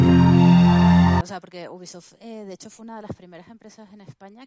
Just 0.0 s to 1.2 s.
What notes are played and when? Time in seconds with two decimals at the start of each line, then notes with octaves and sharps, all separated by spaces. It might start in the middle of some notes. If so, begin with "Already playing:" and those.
Already playing: F2 C3 F3 A#5
0.27 A5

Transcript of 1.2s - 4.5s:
O sea, porque Ubisoft, eh, de hecho, fue una de las primeras empresas en España